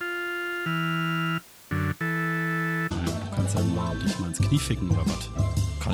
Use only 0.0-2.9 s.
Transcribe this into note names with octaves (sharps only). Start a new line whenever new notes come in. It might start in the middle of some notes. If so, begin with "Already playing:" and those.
F4
E3 F6
F#2 D3
E3 A4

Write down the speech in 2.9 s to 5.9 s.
Kannst ja mal dich mal ins Knie ficken oder was. Kann